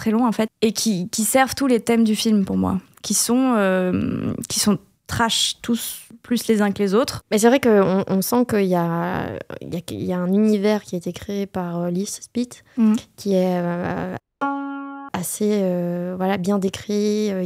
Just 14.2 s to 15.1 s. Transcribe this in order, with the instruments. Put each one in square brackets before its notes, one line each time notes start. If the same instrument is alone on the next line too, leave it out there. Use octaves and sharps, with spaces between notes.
[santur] C#4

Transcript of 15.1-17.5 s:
assez euh, voilà, bien décrit. Il